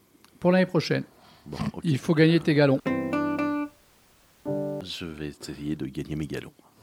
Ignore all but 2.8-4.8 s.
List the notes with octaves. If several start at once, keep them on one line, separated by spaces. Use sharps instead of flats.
G2 E3 B3 C4 E4
D4
D4
D3 G3 D4